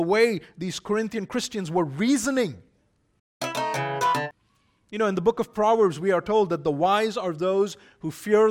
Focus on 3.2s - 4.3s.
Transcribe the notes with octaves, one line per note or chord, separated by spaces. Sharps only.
E4 E5
A3 D#4
C#3 E3
E3 F4 B4
D3